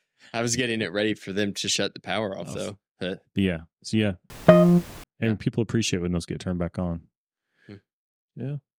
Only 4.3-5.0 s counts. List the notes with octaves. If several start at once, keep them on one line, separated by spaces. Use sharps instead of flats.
F3 D#5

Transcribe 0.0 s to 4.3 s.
I was getting it ready for them to shut the power off, Oh. though. But But yeah. So yeah,